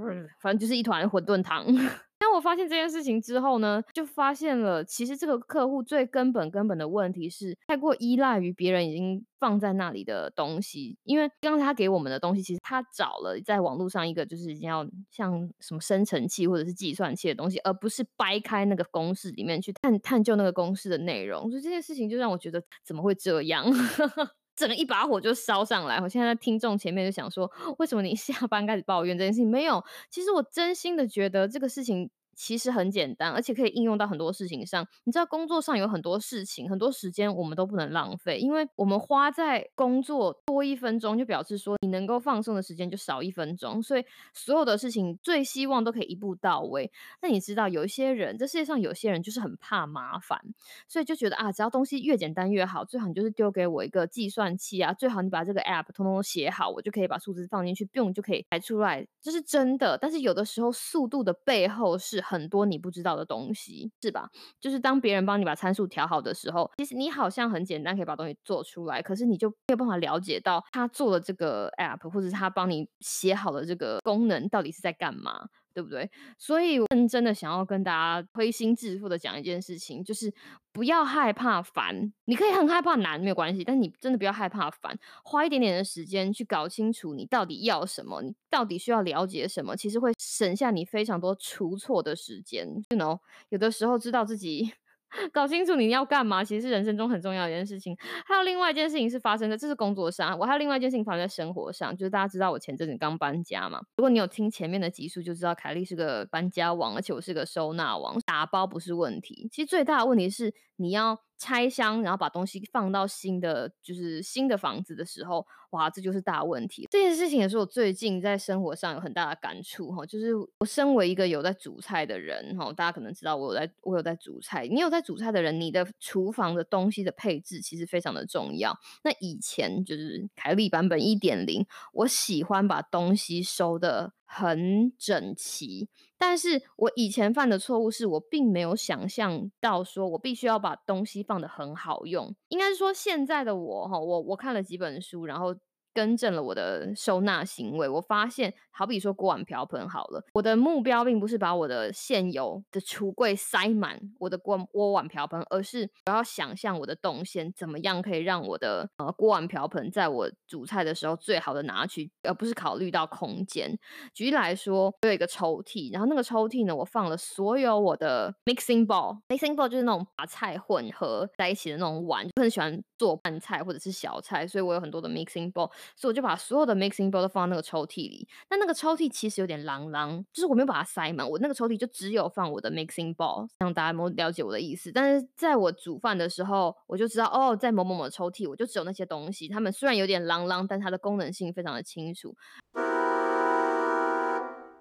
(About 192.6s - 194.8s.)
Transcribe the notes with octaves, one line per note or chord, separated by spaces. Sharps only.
B3 C4 E4 F#4 G4 A#4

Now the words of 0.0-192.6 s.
反正就是一团混沌汤。我发现这件事情之后呢，就发现了其实这个客户最根本根本的问题是太过依赖于别人已经放在那里的东西。因为刚才他给我们的东西，其实他找了在网络上一个就是已经要像什么生成器或者是计算器的东西，而不是掰开那个公式里面去探探究那个公式的内容。所以这件事情就让我觉得怎么会这样？整个一把火就烧上来。我现在在听众前面就想说，为什么你下班开始抱怨这件事情？没有，其实我真心的觉得这个事情。其实很简单，而且可以应用到很多事情上。你知道，工作上有很多事情，很多时间我们都不能浪费，因为我们花在工作多一分钟，就表示说你能够放松的时间就少一分钟。所以所有的事情最希望都可以一步到位。那你知道，有一些人，这世界上有些人就是很怕麻烦，所以就觉得啊，只要东西越简单越好，最好你就是丢给我一个计算器啊，最好你把这个 app 通通写好，我就可以把数字放进去，不用就可以排出来。这是真的。但是有的时候速度的背后是很多你不知道的东西，是吧？就是当别人帮你把参数调好的时候，其实你好像很简单可以把东西做出来，可是你就没有办法了解到他做的这个 app 或者是他帮你写好的这个功能到底是在干嘛。对不对？所以认真的想要跟大家推心置腹的讲一件事情，就是不要害怕烦，你可以很害怕难没有关系，但你真的不要害怕烦，花一点点的时间去搞清楚你到底要什么，你到底需要了解什么，其实会省下你非常多出错的时间。You know，有的时候知道自己。搞清楚你要干嘛，其实是人生中很重要的一件事情。还有另外一件事情是发生的，这是工作上。我还有另外一件事情发生在生活上，就是大家知道我前阵子刚搬家嘛。如果你有听前面的集数，就知道凯莉是个搬家王，而且我是个收纳王。打包不是问题，其实最大的问题是你要。拆箱，然后把东西放到新的，就是新的房子的时候，哇，这就是大问题。这件事情也是我最近在生活上有很大的感触哈。就是我身为一个有在煮菜的人哈，大家可能知道我有在，我有在煮菜。你有在煮菜的人，你的厨房的东西的配置其实非常的重要。那以前就是凯利版本一点零，我喜欢把东西收的。很整齐，但是我以前犯的错误是我并没有想象到，说我必须要把东西放得很好用。应该是说现在的我哈，我我看了几本书，然后。更正了我的收纳行为，我发现，好比说锅碗瓢盆好了，我的目标并不是把我的现有的橱柜塞满我的锅锅碗瓢盆，而是我要想象我的动线怎么样可以让我的呃锅碗瓢盆在我煮菜的时候最好的拿去，而不是考虑到空间。举例来说，我有一个抽屉，然后那个抽屉呢，我放了所有我的 mixing bowl，mixing bowl 就是那种把菜混合在一起的那种碗，就很喜欢做拌菜或者是小菜，所以我有很多的 mixing bowl。所以我就把所有的 mixing bowl 都放到那个抽屉里。那那个抽屉其实有点狼狼，就是我没有把它塞满。我那个抽屉就只有放我的 mixing bowl，让大家有了解我的意思。但是在我煮饭的时候，我就知道哦，在某某某抽屉，我就只有那些东西。它们虽然有点狼狼，但它的功能性非常的清楚。